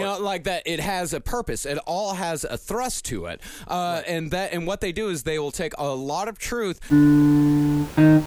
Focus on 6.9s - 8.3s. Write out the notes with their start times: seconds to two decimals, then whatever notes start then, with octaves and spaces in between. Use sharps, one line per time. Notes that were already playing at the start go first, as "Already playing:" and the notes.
Already playing: D3 D4
7.97 D#3 D#4